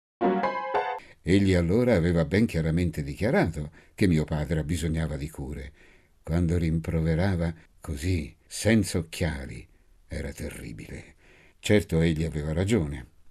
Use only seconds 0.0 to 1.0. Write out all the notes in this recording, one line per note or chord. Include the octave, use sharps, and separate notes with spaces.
F#3 G3 A#3 C#4 F4 F#4
C5 G#5 B5 C7
G#4 B4 C5 F5 F#5 A5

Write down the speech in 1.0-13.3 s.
Egli allora aveva ben chiaramente dichiarato che mio padre abbisognava di cure. Quando rimproverava così, senza occhiali, era terribile. Certo egli aveva ragione,